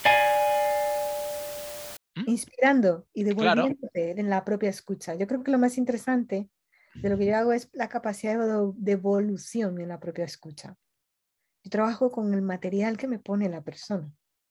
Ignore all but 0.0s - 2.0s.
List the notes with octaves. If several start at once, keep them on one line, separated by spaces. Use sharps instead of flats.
D5 F5 G#5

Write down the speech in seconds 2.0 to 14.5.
Inspirando y devolviéndote en la propia escucha. Yo creo que lo más interesante de lo que yo hago es la capacidad de devolución en la propia escucha. Yo trabajo con el material que me pone la persona.